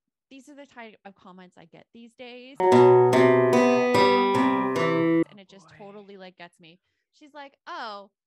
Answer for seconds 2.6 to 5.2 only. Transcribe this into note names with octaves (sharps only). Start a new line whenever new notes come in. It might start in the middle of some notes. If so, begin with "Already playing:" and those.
Already playing: F#3
B2
C3
B3
G3
C3
E3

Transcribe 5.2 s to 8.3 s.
Oh, and Oh, it just boy. totally like gets me. She's like, Oh,